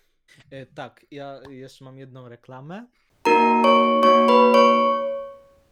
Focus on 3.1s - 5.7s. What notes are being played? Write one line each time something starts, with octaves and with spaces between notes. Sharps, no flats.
A#3 D#4 F#4 A#4 A#5
C#5 C#6
A#3 D#4 F#4 C#5 C#6
B4 B5
C#5 C#6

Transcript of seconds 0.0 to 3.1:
E, tak, ja jeszcze mam jedną reklamę.